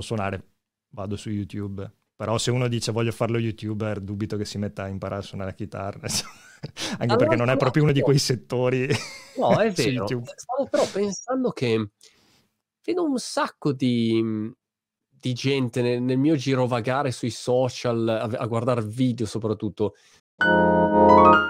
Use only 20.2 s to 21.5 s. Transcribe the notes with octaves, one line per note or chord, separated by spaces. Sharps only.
F2 F3 G#3 D#4 F#6
F2 F3 G#3 D#4
B5
C#6
D#6
F6